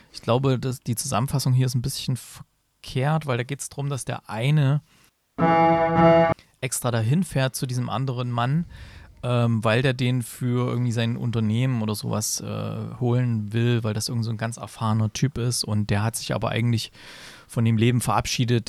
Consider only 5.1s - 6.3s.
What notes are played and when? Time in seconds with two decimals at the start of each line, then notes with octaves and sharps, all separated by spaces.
5.39 E3
5.96 E3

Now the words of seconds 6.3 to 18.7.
extra dahin fährt zu diesem anderen Mann, ähm, weil der den für irgendwie sein Unternehmen oder sowas äh, holen will, weil das irgend so ein ganz erfahrener Typ ist und der hat sich aber eigentlich von dem Leben verabschiedet.